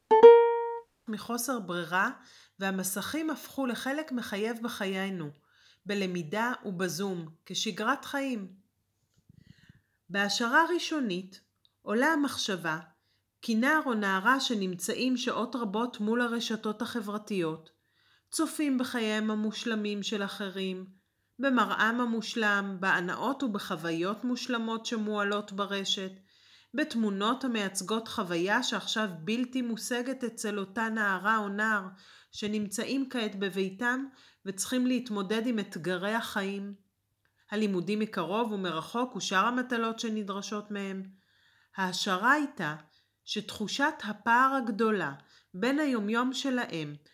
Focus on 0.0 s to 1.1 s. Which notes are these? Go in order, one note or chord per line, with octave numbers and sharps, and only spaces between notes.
A4
A#4